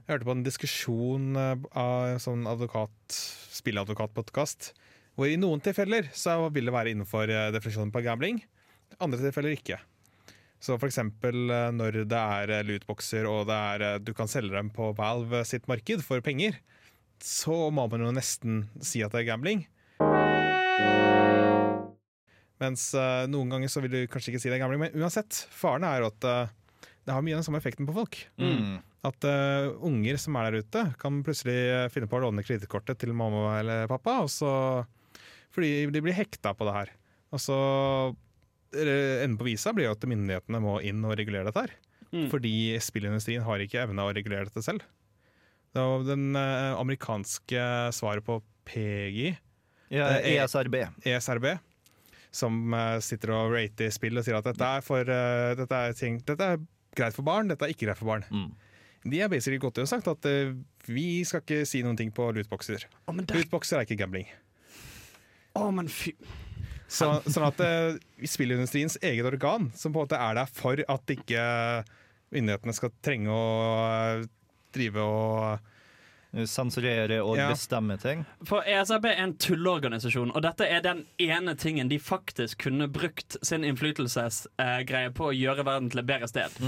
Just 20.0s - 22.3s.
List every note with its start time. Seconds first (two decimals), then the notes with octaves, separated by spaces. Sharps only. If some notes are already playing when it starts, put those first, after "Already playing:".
Already playing: D#2 D#3 G#3 C#4
20.10 F#4
20.79 G#2 F#3 A#3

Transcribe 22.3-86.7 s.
Mens noen ganger så vil du kanskje ikke si det er gambling, men uansett, faren er at det har mye av den samme effekten på folk. Mm. At uh, unger som er der ute, kan plutselig finne på å låne kredittkortet til mamma eller pappa, og så, fordi de blir hekta på det her. Og så Enden på visa blir jo at myndighetene må inn og regulere dette her. Mm. Fordi spillindustrien har ikke evna å regulere dette selv. Det var den eh, amerikanske svaret på PGI, Ja, er- ESRB. ESRB, som eh, sitter og rater spill og sier at dette er, for, uh, dette, er ting, dette er greit for barn, dette er ikke greit for barn. Mm. De har basically gått og sagt at uh, vi skal ikke si noen ting på lootboxer. Oh, det, Lootboxer er ikke gambling. å, men fy Så, sånn at uh, spillindustriens eget organ, som på en måte er der for at ikke myndighetene skal trenge å eh, drive og Sensurere og Ja. bestemme ting. For ESRB er en tulleorganisasjon, og dette er den ene tingen de faktisk kunne brukt sin innflytelsesgreie på å gjøre verden til et bedre sted.